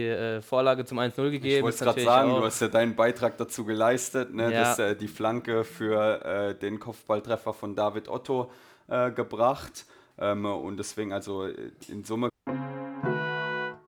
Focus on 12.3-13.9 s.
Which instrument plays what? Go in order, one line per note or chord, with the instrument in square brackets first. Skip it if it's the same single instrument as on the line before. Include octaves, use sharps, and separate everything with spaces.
[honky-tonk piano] C#3 C4
[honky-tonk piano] D#3 A3 F#4 [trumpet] B4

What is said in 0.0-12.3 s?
äh, Vorlage zum 1-0 gegeben. Ich wollte es gerade sagen, du hast ja deinen Beitrag dazu geleistet, ne, ja. dass, äh, die Flanke für äh, den Kopfballtreffer von David Otto äh, gebracht. Ähm, und deswegen, also in Summe